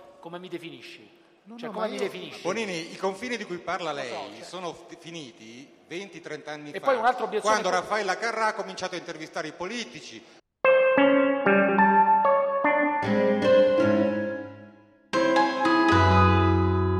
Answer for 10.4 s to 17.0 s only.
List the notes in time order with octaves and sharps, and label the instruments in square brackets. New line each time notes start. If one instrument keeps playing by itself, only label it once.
[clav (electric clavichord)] C5
C#4
G3
A5
C#5
D4
[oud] G3 G#3 C4
D4 C5
G#2 C#4 E4
[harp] C4 E4 C#5 [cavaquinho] C5
[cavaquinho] G#5
[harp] E4 [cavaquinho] G#4
[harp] F#2 E5 B6 [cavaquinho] G#4 B4
[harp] D#6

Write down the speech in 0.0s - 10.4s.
come mi definisci? No, cioè, no, come mi io- definisci? Bonini, i confini di cui parla lei so, cioè. sono f- finiti 20-30 anni E fa, poi un'altra obiezione quando Raffaella Carrà ha cominciato a intervistare i politici